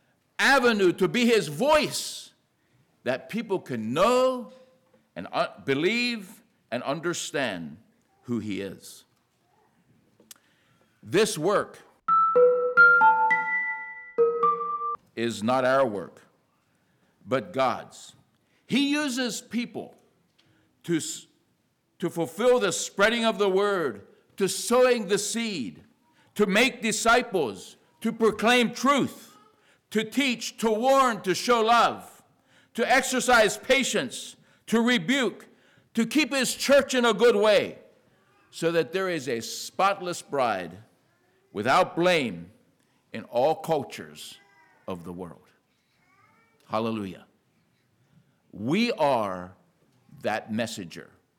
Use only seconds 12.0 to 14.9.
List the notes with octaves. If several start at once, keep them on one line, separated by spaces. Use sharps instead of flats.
E6
B4
F6
A5
B6
A#4
D6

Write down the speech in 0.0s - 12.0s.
avenue, to be His voice that people can know and uh, believe and understand who He is. This work